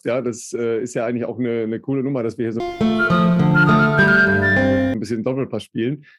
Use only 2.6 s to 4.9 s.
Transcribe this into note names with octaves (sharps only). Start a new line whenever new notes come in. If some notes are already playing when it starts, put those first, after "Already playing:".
Already playing: F4
A3
F6
F3 D#6
D3
F6
A3 D#6
F6
G3 G6
F6
G6
G2
A6
C4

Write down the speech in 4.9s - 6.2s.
ein bisschen Doppelpass spielen.